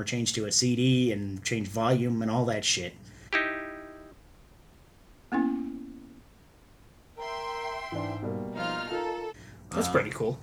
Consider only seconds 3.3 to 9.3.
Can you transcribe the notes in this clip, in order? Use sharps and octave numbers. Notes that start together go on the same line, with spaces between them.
D#4 E4 G4
A#3 B3 C#4 E4
A#4 E5 G5 C6
G#2 E3 D4
B2 G3 A#3
F3 D#4 F4 F6
F4 A4 A#4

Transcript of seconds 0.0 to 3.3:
change to a CD and change volume and all that shit.